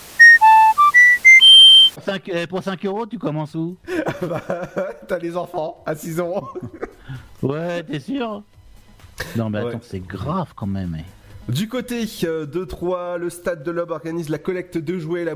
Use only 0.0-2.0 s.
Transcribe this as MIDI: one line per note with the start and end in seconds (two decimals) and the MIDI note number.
0.20 0.36 94
0.41 0.71 81
0.78 0.89 86
0.94 1.14 95
1.25 1.41 96
1.41 1.86 103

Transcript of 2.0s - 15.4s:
pour 5, euh, pour 5 euros, tu commences où? Bah, T'as les enfants à 6 euros. Ouais, t'es sûr? Non, mais attends, Ouais. c'est grave quand même. eh. Du côté euh, de Troyes, le Stade de l'Aube organise la collecte de jouets, la